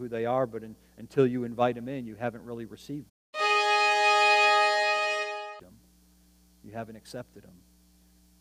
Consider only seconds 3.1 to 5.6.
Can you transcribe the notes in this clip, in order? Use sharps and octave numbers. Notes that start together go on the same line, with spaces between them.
G#4 D#5